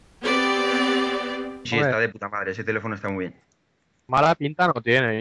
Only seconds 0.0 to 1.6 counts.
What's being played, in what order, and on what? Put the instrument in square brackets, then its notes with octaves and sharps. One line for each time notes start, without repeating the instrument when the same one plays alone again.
[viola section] B3 C4 G4 D5